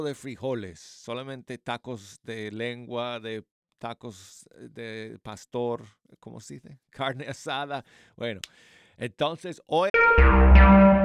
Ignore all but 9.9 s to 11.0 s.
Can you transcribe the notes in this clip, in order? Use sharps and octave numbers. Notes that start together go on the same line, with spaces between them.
A#4
C2
G3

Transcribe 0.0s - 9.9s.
de frijoles, solamente tacos de lengua, de tacos de pastor, ¿cómo se dice? Carne asada. Bueno, entonces hoy